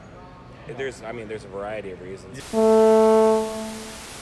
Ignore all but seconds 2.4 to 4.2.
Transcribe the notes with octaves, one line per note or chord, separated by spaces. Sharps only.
A3